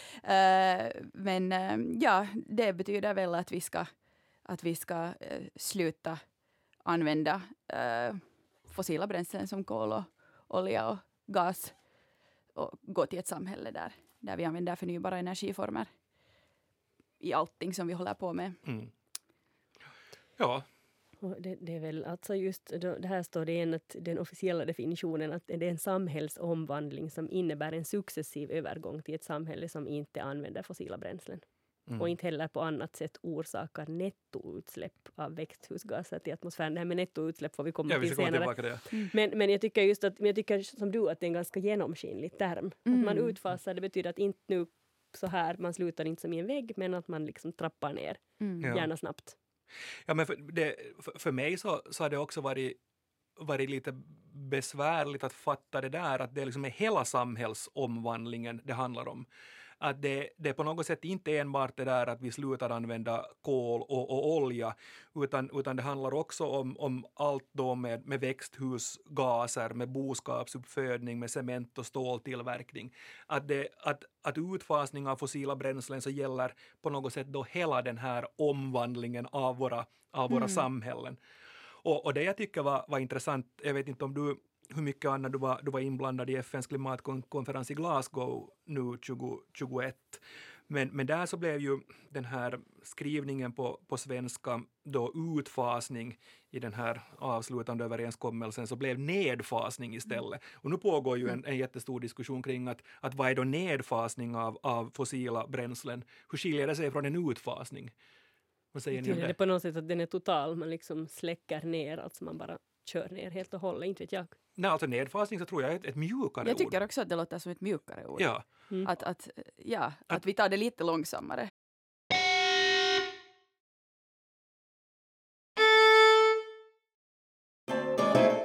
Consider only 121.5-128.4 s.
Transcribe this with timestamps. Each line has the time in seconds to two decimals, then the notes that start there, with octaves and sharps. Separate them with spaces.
122.12 G4 F#5
125.58 A4
127.68 D2 C4 A5
127.98 D#3 G#3 C#4 G#4 D5
128.15 G#3 A3 C4 D#4 E4 G#4
128.30 A4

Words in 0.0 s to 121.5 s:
är. Eh, men eh, ja, det betyder väl att vi ska, att vi ska sluta använda fossila bränslen som kol och olja och gas och gå till ett samhälle där, där vi använder förnybara energiformer i allting som vi håller på med. Mm. Ja, det, det är väl alltså just, det här står det igen att den officiella definitionen att det är en samhällsomvandling som innebär en successiv övergång till ett samhälle som inte använder fossila bränslen. Mm. Och inte heller på annat sätt orsakar nettoutsläpp av växthusgaser till atmosfären. Det här med nettoutsläpp får vi komma ja vi till senare. tillbaka till det. Men, men jag tycker just att, men jag tycker som du att det är en ganska genomskinlig term. Att man Mm. utfasar, det betyder att inte nu så här, man slutar inte som i en vägg, men att man liksom trappar ner, Ja. gärna snabbt. Ja, men för, det, för, för mig så, så har det också varit, varit lite besvärligt att fatta det där att det liksom är hela samhällsomvandlingen det handlar om. Att det, det är på något sätt inte enbart det där att vi slutar använda kol och, och olja, utan, utan det handlar också om, om allt då med, med växthusgaser, med boskapsuppfödning, med cement och ståltillverkning. Att, det, att, att utfasning av fossila bränslen så gäller på något sätt då hela den här omvandlingen av våra, av våra samhällen. Och, och det jag tycker var, var intressant, jag vet inte om du hur mycket Anna du var, du var inblandad i FNs klimatkonferens i Glasgow nu 2021. Men, men där så blev ju den här skrivningen på, på svenska då utfasning i den här avslutande överenskommelsen så blev nedfasning istället. Och nu pågår ju en, en jättestor diskussion kring att, att vad är då nedfasning av, av fossila bränslen? Hur skiljer det sig från en utfasning? Vad säger ni om det det? på något sätt att den är total, man liksom släcker ner, alltså man bara kör ner helt och hållet, inte vet jag. Nej, alltså nedfasning så tror jag är ett, ett mjukare Jag ord. tycker också att det låter som ett mjukare ord. Ja, Att, att, ja, att vi tar det lite långsammare.